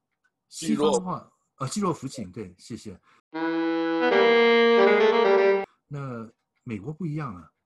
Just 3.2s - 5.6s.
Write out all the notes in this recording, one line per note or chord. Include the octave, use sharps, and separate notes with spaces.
E3
B3
G3 A#3
G3
G#3
A3
A#3
G3
G3